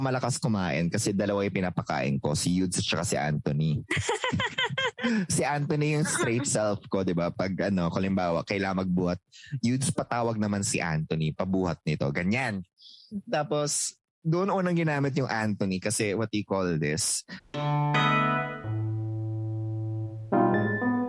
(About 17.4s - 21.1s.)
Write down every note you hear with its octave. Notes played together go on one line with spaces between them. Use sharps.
D3
A3 B3 B4 D#5 E5
A2
B2 G3 D#4 F4
A2 G#3 A6
B3